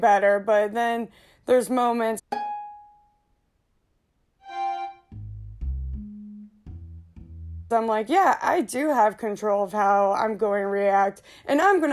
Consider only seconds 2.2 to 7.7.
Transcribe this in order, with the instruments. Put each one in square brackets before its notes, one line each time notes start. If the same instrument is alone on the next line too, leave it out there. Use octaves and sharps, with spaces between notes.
[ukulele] G#5
[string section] F4 G5
[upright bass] G#1
C2
G#3
E2
E2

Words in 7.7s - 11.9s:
I'm like, yeah, I do have control of how I'm going to react and I'm going